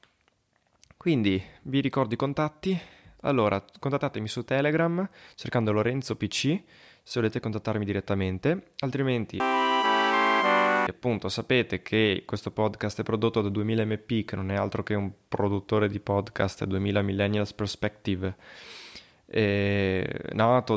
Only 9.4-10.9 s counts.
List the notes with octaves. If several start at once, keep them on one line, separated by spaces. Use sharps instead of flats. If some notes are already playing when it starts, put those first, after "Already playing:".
Already playing: C4 E4 G4
B5
A3 C#4 E4 G4
C6
G3 B3 D4 F#4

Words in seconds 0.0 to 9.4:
Quindi vi ricordo i contatti. Allora, contattatemi su Telegram cercando Lorenzo PC se volete contattarmi direttamente, altrimenti